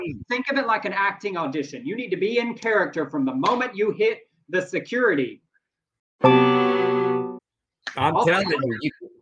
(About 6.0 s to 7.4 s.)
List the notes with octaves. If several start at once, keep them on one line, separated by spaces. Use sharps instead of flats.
C3 F#3 B3 G4 A5 D6